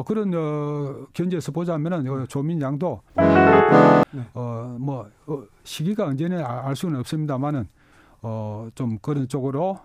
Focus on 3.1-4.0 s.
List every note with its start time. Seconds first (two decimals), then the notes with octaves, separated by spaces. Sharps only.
3.17 F#2 E3 G#3 E4
3.35 F#4
3.47 A4
3.52 G#4
3.69 C#3 E3 G#3 B3 D4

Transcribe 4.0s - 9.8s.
네. 어뭐 어, 시기가 언제는 알 수는 없습니다만은 어, 좀 그런 쪽으로,